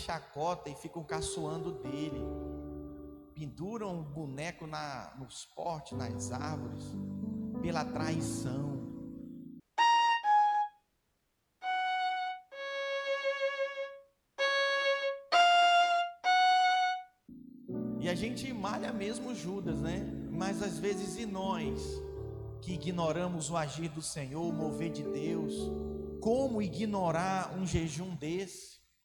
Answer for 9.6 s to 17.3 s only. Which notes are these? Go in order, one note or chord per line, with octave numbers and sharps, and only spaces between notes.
A#5
G#5
F#5
C#5
C#5
F5
F#5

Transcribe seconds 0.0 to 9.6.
chacota e ficam caçoando dele. Penduram o boneco na, nos portes, nas árvores, pela traição.